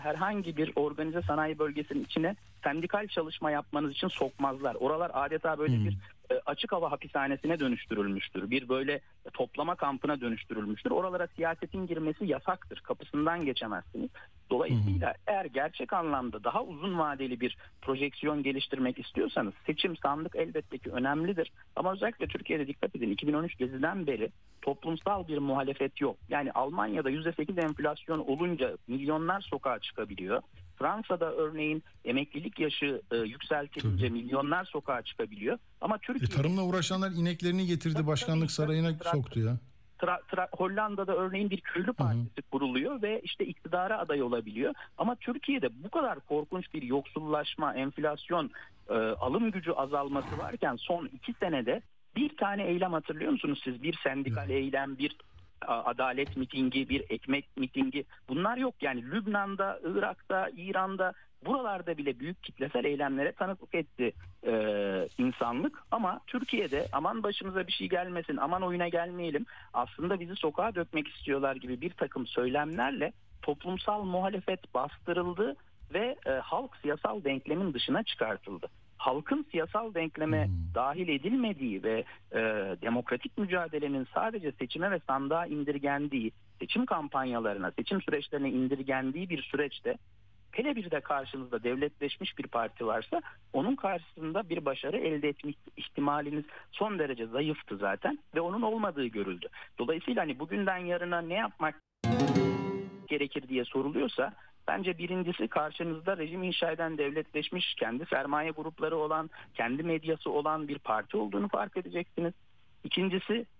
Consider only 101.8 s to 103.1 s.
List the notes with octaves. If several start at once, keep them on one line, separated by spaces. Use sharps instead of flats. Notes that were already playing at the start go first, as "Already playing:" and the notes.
A#2
B3
C#3
B2
G3